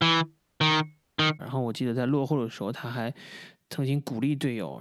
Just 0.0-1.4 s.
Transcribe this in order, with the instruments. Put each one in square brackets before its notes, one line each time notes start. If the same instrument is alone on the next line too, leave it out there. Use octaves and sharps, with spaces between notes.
[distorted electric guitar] E3
D#3
D#3